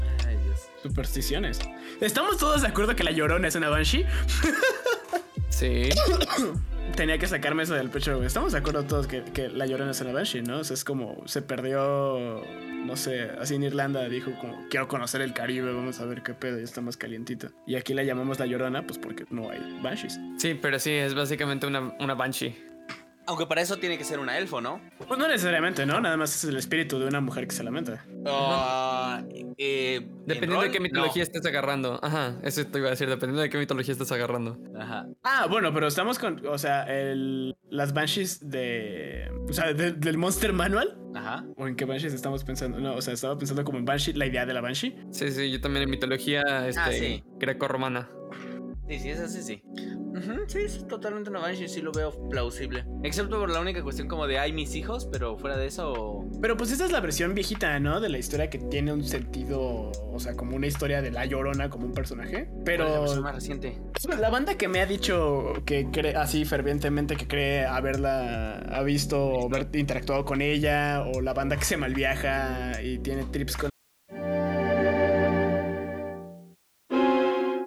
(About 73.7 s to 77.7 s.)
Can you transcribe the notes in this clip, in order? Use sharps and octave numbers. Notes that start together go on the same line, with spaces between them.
F2 A#3 D4 G4 D5
C4 C#4 F4 F#4 C5 G#5